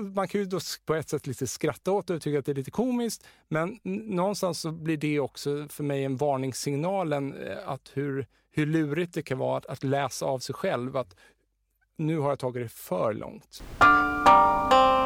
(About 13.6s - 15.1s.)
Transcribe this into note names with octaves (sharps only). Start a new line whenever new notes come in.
D3 D6 F6
G3 A#5 D6
C4